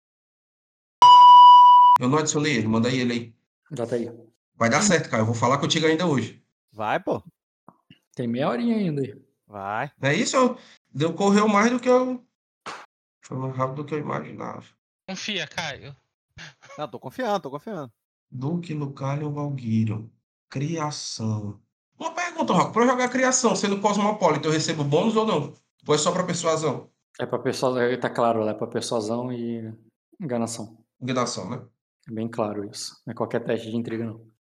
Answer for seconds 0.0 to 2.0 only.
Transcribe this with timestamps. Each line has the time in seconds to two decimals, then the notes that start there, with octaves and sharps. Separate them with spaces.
1.02 B5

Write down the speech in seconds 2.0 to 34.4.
Eu não adicionei ele, manda aí ele aí. Já tá aí. Vai dar certo, cara. Eu vou falar contigo ainda hoje. Vai, pô. Tem meia horinha ainda aí. Vai. É isso? Eu, deu, correu mais do que eu. Foi mais rápido do que eu imaginava. Confia, Caio. Não, tô confiando, tô confiando. Duque, Lucalion, Valguírio. Criação. Uma pergunta, Rock. Pra eu jogar criação, sendo cosmopolita, eu recebo bônus ou não? Ou é só pra persuasão? É pra persuasão. Tá claro, é pra persuasão e enganação. Enganação, né? É bem claro isso. Não é qualquer teste de intriga, não.